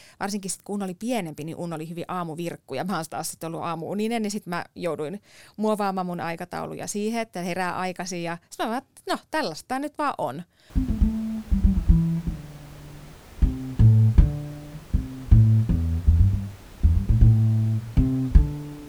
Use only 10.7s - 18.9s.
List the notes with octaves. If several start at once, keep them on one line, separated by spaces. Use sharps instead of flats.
C4
A3
A3
G3
G3
E3
E3
D3
C3
A2
D3
C3
A2
E2
E2
G2
G2
E2
G2
A2
A2
C3
D3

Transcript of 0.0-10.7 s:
varsinkin sitten kun Uno oli pienempi, niin Uno oli hyvin aamuvirkku ja mä oon taas sitten ollut aamuuninen, niin sitten mä jouduin muovaamaan mun aikatauluja siihen, että herää aikaisin. Ja sitten mä vaan, no tällaista nyt vaan on.